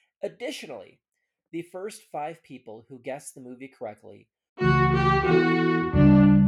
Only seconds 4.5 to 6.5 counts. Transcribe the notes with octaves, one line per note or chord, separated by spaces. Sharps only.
C#2 C#3 E3 A3 F#4
G4
E3 B3 E4 F#4 A4
D2 C#3 G3 D4